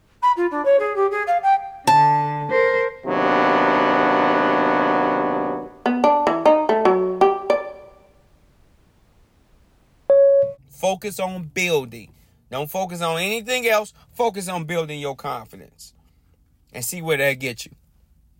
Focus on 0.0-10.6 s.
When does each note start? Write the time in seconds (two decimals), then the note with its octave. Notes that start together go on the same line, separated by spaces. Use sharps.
0.22 B5
0.36 F4
0.51 D4
0.65 C#5
0.79 G#4
0.96 G4
1.11 G#4
1.27 F5
1.42 G5
1.87 D3 A5
2.51 A#4 C5
3.06 D#2 C3 F#3 B3 D4
5.86 B3
6.04 D4
6.27 E3
6.46 D#4
6.69 A3
6.85 F#3
7.21 G4
7.50 D5
10.10 C#5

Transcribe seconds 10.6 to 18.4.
Focus on building. Don't focus on anything else. Focus on building your confidence and see where that gets you.